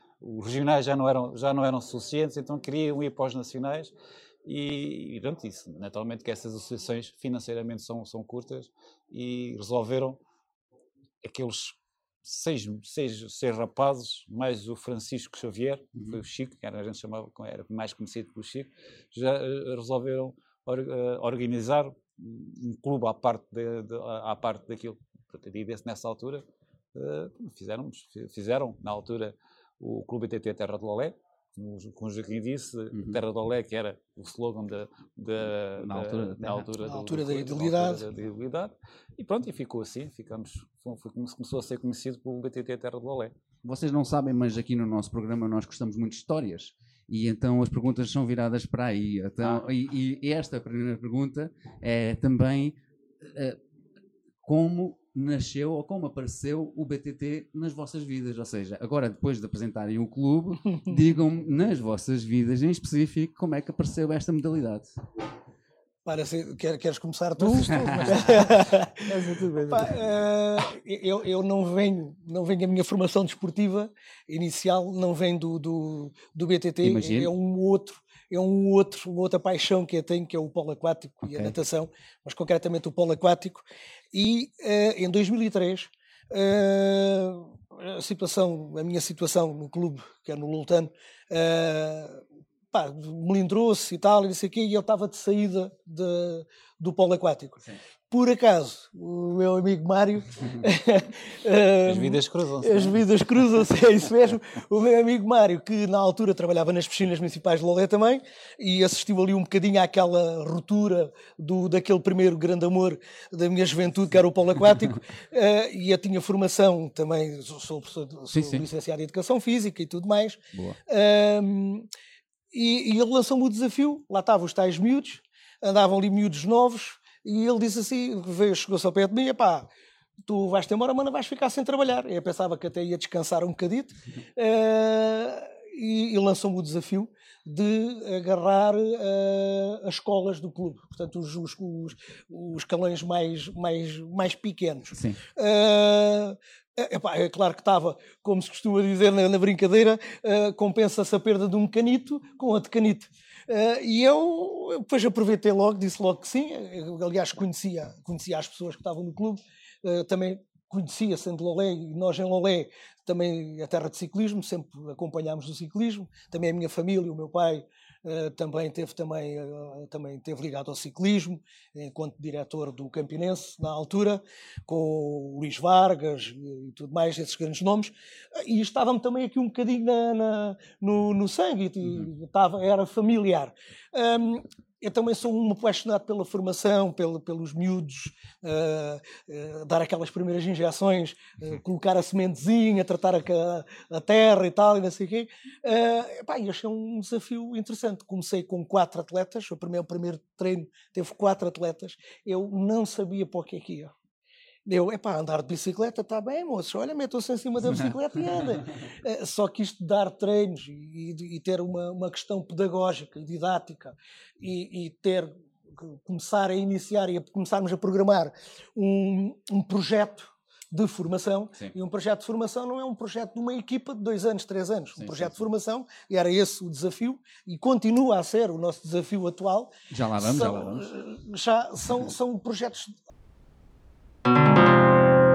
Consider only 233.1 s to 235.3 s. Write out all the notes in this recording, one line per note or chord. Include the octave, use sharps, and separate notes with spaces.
B2
D3
G#2
F2
C3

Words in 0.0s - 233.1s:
os regionais já não eram já não eram suficientes, então queriam ir para os nacionais e, e pronto, isso, naturalmente que essas associações financeiramente são, são curtas e resolveram aqueles seis, seis, seis rapazes, mais o Francisco Xavier, que uhum. foi o Chico, que era, a gente chamava, era mais conhecido pelo Chico, já uh, resolveram or, uh, organizar um clube à parte, de, de, à parte daquilo. E desse, nessa altura, uh, fizeram, fizeram, na altura, o Clube ITT Terra de Lolé, como o Joaquim disse, uhum. Terra do Olé, que era o slogan da, da, na altura, da, altura, na altura do, da, idilidade. da idilidade. E pronto, e ficou assim, ficamos, foi, foi, começou a ser conhecido pelo BTT Terra do Olé. Vocês não sabem, mas aqui no nosso programa nós gostamos muito de histórias. E então as perguntas são viradas para aí. Então, ah. e, e, esta primeira pergunta é também uh, como nasceu ou como apareceu o BTT nas vossas vidas. Ou seja, agora depois de apresentarem o clube, digam-me nas vossas vidas em específico como é que apareceu esta modalidade. Quer, queres começar tu? Pá, uh, eu, eu não venho, não venho a minha formação desportiva inicial, não vem do, do, do BTT, é um outro é um outro, uma outra paixão que eu tenho, que é o polo aquático okay. e a natação, mas concretamente o polo aquático. E uh, em 2003, uh, eh, a situação, a minha situação no clube, que é no Lultano, uh, pá, melindrou-se e tal, e não sei o quê, e eu estava de saída de, do polo aquático. Sim. por acaso, o meu amigo Mário. as vidas cruzam-se. As é? vidas cruzam-se, é isso mesmo. O meu amigo Mário, que na altura trabalhava nas piscinas municipais de Lolé também, e assistiu ali um bocadinho àquela ruptura do, daquele primeiro grande amor da minha juventude, que era o polo aquático, uh, e eu tinha formação também, sou, sou, sou sim, sim. licenciado em Educação Física e tudo mais. Uh, e, e ele lançou-me o desafio, lá estavam os tais miúdos, andavam ali miúdos novos, e ele disse assim, veio, chegou-se ao pé de mim, pá, tu vais-te embora, mas não vais ficar sem trabalhar. Eu pensava que até ia descansar um bocadito, uh, e, e lançou-me o desafio de agarrar uh, as escolas do clube, portanto os, os, os, os calões mais, mais, mais pequenos. Uh, Epá, é claro que estava, como se costuma dizer na, na brincadeira, uh, compensa-se a perda de um canito com outro canito. Uh, e eu depois aproveitei logo, disse logo que sim. Eu, aliás, conhecia, conhecia as pessoas que estavam no clube, uh, também conhecia, sendo Lolé, e nós em Lolé também a terra de ciclismo, sempre acompanhámos o ciclismo, também a minha família, o meu pai uh, também teve também, uh, também teve ligado ao ciclismo, enquanto diretor do Campinense na altura, com o Luís Vargas e, e tudo mais, esses grandes nomes, e estava-me também aqui um bocadinho na, na, no, no sangue, uhum. estava, era familiar. Um, eu também sou um apaixonado pela formação, pelo, pelos miúdos, uh, uh, dar aquelas primeiras injeções, uh, colocar a sementezinha, tratar a, a, terra e tal, e não sei o quê. Uh, pá, achei um desafio interessante. Comecei com quatro atletas, o primeiro, o primeiro treino teve quatro atletas, eu não sabia para o que é que ia. Eu, é pá, andar de bicicleta está bem, moços, olha, metam-se em cima da bicicleta e andem. Eh, só que isto de dar treinos e, e ter uma, uma questão pedagógica e didática e, e ter começar a iniciar e a começarmos a programar um, um projeto de formação. Sim. E um projeto de formação não é um projeto de uma equipa de dois anos, três anos. Sim, um projeto sim, de formação, e era esse o desafio, e continua a ser o nosso desafio atual. Já lá vamos, são, já lá vamos. Já são, são projetos